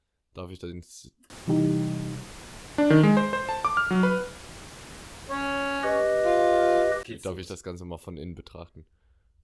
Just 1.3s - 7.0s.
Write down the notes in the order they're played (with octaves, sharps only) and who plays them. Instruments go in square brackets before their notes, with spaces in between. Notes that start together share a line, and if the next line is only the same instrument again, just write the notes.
[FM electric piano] C3 E3 G3 D#4 G4
[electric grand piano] D4
D#3
G#3
C5
C5
A5
D6
F6
F#3
B4
[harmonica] C#4 C#5
[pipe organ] G4 B4 D#5
[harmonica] F4